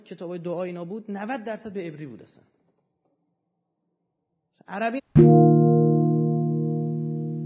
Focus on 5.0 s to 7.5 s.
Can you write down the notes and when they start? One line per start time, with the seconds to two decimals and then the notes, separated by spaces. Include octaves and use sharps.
5.16 D#3 A#3 F4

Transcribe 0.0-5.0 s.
کتابای دعا اینا بود. 90 درصد به عبری بود اصلا. عربی